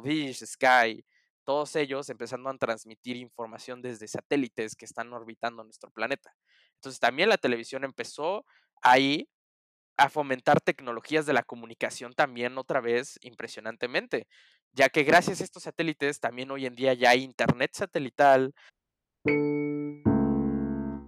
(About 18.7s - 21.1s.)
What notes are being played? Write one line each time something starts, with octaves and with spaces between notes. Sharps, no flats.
D3 A4 C#7
C#2 A3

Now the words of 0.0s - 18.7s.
Dish, Sky, todos ellos empezando a transmitir información desde satélites que están orbitando nuestro planeta. Entonces también la televisión empezó ahí a fomentar tecnologías de la comunicación también otra vez impresionantemente, ya que gracias a estos satélites también hoy en día ya hay internet satelital,